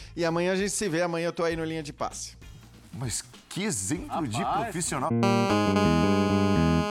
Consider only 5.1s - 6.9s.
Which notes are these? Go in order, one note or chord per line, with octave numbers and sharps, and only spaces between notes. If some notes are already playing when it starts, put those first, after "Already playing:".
Already playing: A#2
G3
G#2 G#3
G2
G#3
E2
G2
G2
E2